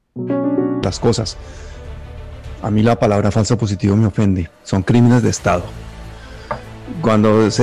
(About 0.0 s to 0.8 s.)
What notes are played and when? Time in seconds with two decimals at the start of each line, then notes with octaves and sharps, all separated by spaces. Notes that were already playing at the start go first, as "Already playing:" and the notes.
0.16 B2 F#3
0.30 C#4
0.44 D4
0.57 B2 F#3 F#4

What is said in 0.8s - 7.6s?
las cosas. A mí la palabra falso positivo me ofende, son crímenes de Estado. Cuando se